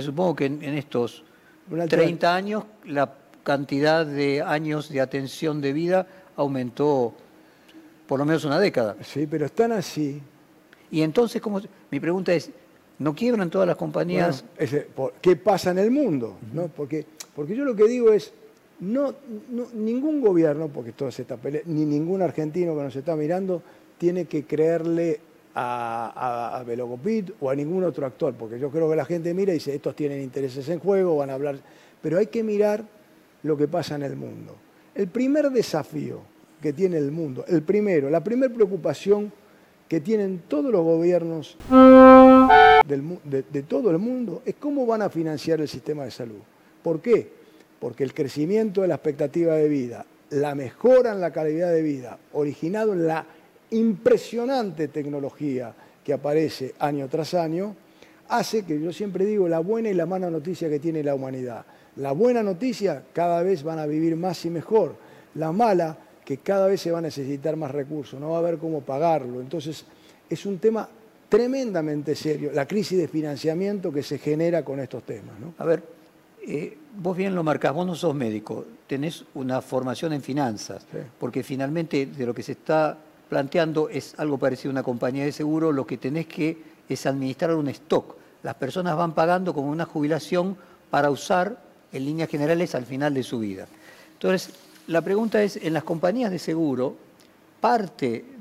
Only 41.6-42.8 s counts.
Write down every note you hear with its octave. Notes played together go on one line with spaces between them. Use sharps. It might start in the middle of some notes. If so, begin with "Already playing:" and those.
C4
A4 F#5 G5